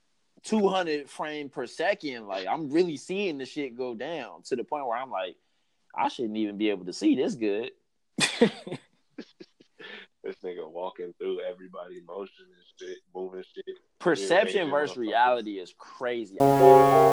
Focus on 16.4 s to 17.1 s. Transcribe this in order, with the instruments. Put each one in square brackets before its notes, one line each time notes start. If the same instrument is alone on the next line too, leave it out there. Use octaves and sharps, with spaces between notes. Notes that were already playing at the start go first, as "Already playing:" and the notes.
Already playing: [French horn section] C#3
[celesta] G4 C5 F5 G#5
A#4 E5 G5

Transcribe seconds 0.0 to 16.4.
200 frame per second. Like I'm really seeing the shit go down to the point where I'm like, I shouldn't even be able to see this good. this nigga walking through everybody motion and shit, moving shit. Perception versus reality is crazy.